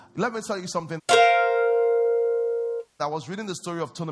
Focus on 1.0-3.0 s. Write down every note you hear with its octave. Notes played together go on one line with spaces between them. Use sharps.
A#4 C5 F5